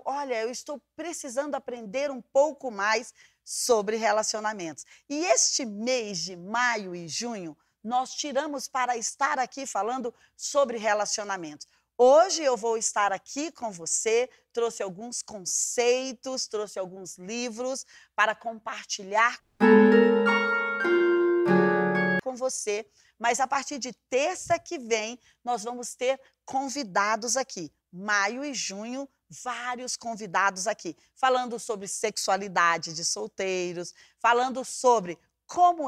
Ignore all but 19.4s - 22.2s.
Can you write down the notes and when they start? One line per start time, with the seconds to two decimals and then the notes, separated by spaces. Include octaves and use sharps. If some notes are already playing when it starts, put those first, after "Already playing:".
19.60 G#3 B3 A4 C#5 A#5
19.92 A#4
20.26 A#5 C#6 F6
20.80 F4 G6
21.45 D3 F#3 G#4
21.95 C#5